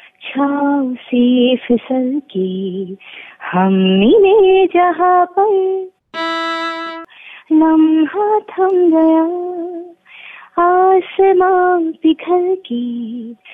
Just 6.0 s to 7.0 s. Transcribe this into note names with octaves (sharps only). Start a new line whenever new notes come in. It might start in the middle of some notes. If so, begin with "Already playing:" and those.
E4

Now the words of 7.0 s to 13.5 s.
लम्हा थम गया, आसमां पिघल के,